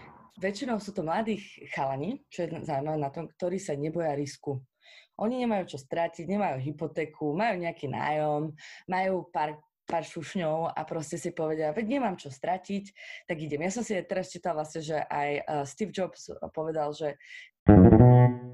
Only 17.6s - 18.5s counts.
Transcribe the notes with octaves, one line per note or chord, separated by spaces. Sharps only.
G#2
F#2
A#2
A2
B2